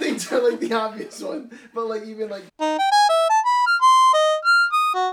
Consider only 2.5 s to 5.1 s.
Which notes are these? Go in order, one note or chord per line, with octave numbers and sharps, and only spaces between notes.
D#4
G5
G#5
E5
A5
B5
F6
C6
D#5
F6
D#6
F#4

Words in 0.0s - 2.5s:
things are like the obvious one, but like even like